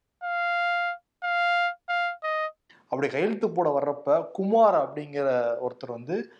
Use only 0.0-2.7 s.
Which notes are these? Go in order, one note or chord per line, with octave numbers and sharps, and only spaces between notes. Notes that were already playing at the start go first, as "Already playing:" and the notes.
F5
F5
F5
D#5